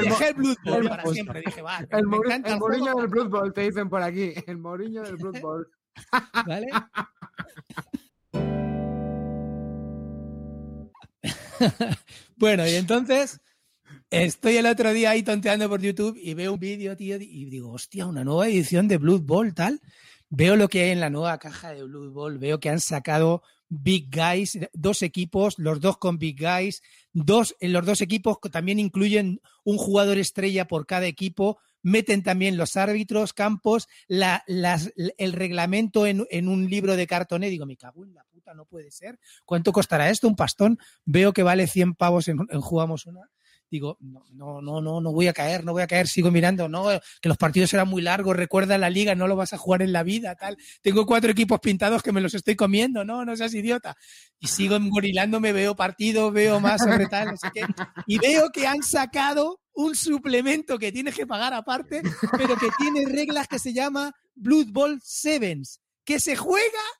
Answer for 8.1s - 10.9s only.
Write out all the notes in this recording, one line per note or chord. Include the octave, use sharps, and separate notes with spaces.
D2 G3 B3 B4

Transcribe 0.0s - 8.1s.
dejé el Blood Bowl el- para siempre. Dije, va, El, me Mouri- encanta el el Mourinho juego, del Blood Bowl, te dicen por aquí. El Mourinho del Blood Bowl. ¿vale?